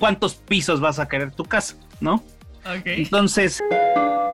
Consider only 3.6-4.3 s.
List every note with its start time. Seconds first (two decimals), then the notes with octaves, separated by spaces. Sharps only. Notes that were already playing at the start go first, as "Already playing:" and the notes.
Already playing: G#4
3.71 B4 F5
3.96 D4